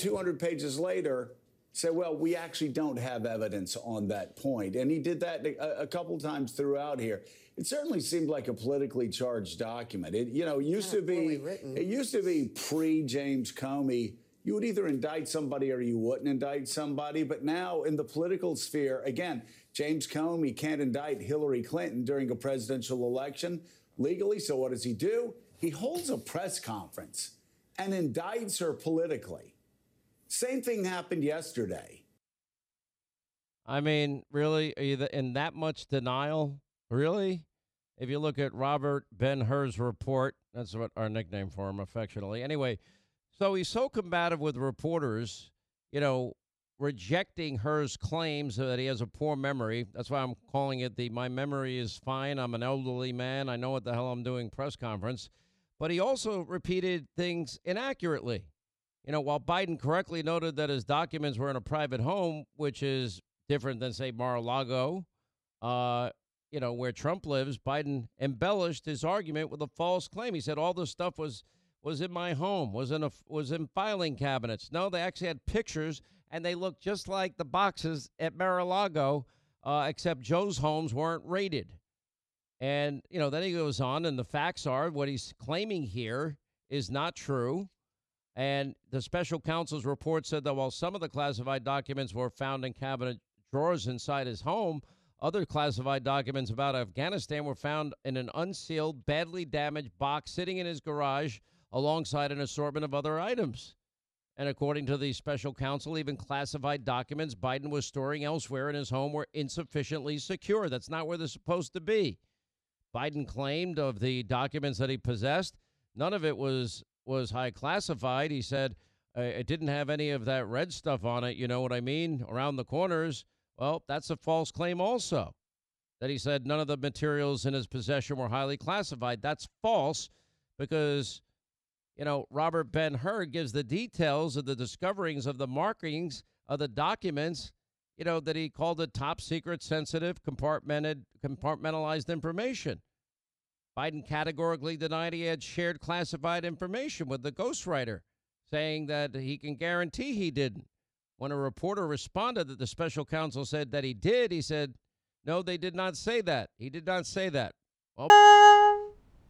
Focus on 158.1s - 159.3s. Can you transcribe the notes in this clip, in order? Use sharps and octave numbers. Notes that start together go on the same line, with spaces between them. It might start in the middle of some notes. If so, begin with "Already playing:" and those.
Already playing: G#4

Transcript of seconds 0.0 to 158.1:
200 pages later, said, well, we actually don't have evidence on that point. And he did that a, a couple times throughout here. It certainly seemed like a politically charged document. It, you know, used to be, it used to be pre James Comey. You would either indict somebody or you wouldn't indict somebody. But now in the political sphere, again, James Comey can't indict Hillary Clinton during a presidential election legally. So what does he do? He holds a press conference and indicts her politically. Same thing happened yesterday. I mean, really? Are you in that much denial? Really? If you look at Robert Ben Hur's report, that's what our nickname for him affectionately. Anyway, so he's so combative with reporters, you know, rejecting Hur's claims that he has a poor memory. That's why I'm calling it the my memory is fine. I'm an elderly man. I know what the hell I'm doing press conference. But he also repeated things inaccurately. You know, while Biden correctly noted that his documents were in a private home, which is different than, say, Mar a Lago, uh, you know, where Trump lives, Biden embellished his argument with a false claim. He said all this stuff was was in my home, was in a was in filing cabinets. No, they actually had pictures, and they looked just like the boxes at Mar-a-Lago, uh, except Joe's homes weren't rated. And you know, then he goes on, and the facts are what he's claiming here is not true. And the special counsel's report said that while some of the classified documents were found in cabinet drawers inside his home, other classified documents about Afghanistan were found in an unsealed, badly damaged box sitting in his garage alongside an assortment of other items. And according to the special counsel, even classified documents Biden was storing elsewhere in his home were insufficiently secure. That's not where they're supposed to be. Biden claimed of the documents that he possessed, none of it was was high classified. He said it didn't have any of that red stuff on it. You know what I mean? Around the corners. Well, that's a false claim also. That he said none of the materials in his possession were highly classified. That's false because, you know, Robert Ben Hur gives the details of the discoverings of the markings of the documents, you know, that he called it top secret, sensitive, compartmented, compartmentalized information. Biden categorically denied he had shared classified information with the ghostwriter, saying that he can guarantee he didn't. When a reporter responded that the special counsel said that he did, he said, No, they did not say that. He did not say that. Well,